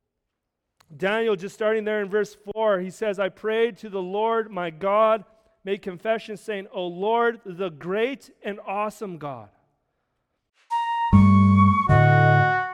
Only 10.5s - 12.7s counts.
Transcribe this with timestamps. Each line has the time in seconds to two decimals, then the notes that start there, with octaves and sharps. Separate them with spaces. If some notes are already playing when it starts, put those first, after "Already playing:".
10.71 A#5
11.12 G2 G3 A3 C#6
11.89 A2 D3 F#4 D#5